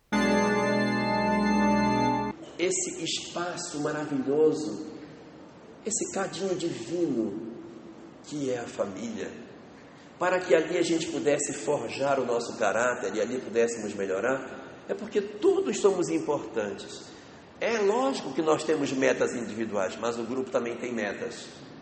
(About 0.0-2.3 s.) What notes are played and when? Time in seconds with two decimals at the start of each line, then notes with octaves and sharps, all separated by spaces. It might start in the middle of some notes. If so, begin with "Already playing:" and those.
0.12 B1 G#3 D4 A5 C7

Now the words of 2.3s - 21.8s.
esse espaço maravilhoso, esse cadinho divino que é a família, para que ali a gente pudesse forjar o nosso caráter e ali pudéssemos melhorar, é porque todos somos importantes. É lógico que nós temos metas individuais, mas o grupo também tem metas.